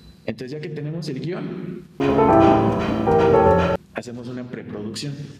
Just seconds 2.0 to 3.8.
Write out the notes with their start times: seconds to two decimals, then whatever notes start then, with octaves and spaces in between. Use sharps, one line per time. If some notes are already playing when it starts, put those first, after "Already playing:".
Already playing: C#3 F4
2.09 D2
2.18 A4
2.29 A1 E4 G4
2.48 A1
2.67 A1
2.88 A1
3.07 E3 G4 A#4
3.20 G4 A#4
3.27 F1
3.33 A4 C#5
3.46 F3 A4 C#5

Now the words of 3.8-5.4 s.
hacemos una preproducción,